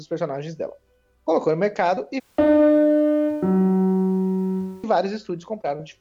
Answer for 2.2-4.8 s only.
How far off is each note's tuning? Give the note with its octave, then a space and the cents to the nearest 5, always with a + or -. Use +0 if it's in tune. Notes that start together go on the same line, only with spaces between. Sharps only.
D4 +40
F#3 +30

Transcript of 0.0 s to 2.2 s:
dos personagens dela. Colocou no mercado e